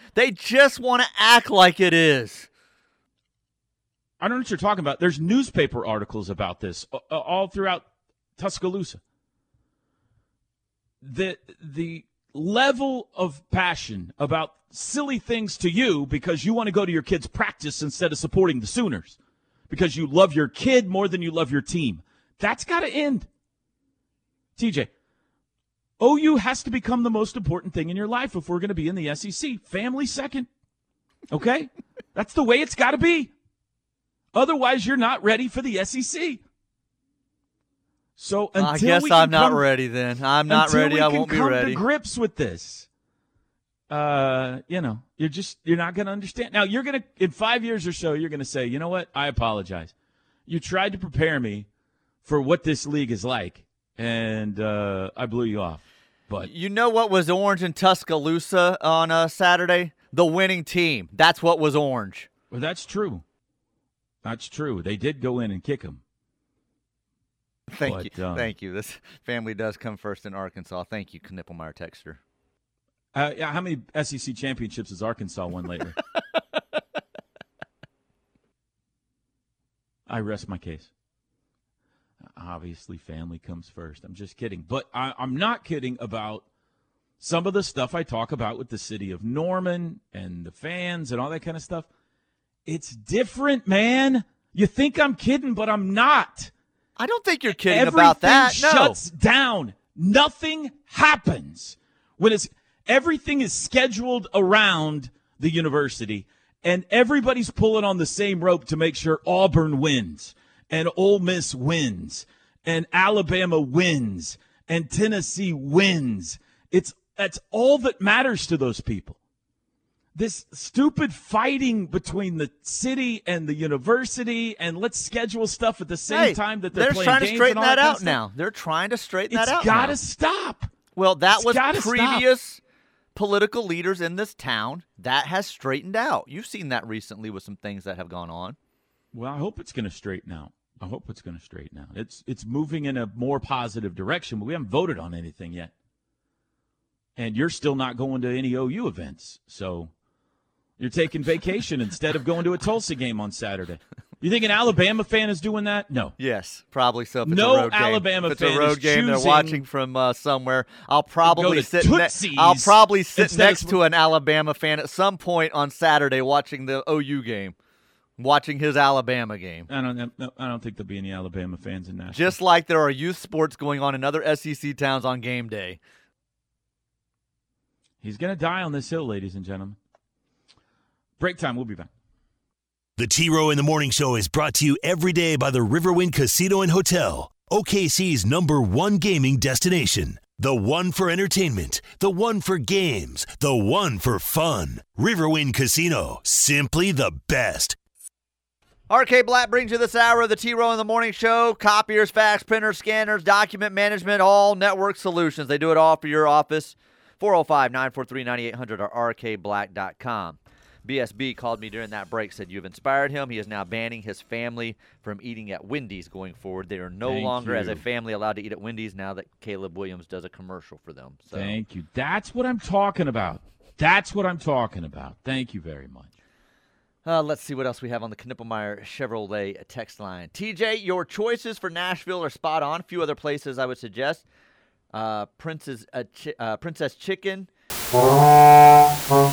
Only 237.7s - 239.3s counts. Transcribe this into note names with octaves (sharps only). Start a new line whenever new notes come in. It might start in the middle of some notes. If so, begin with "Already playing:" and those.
B2
C3
C#3
D3
C#3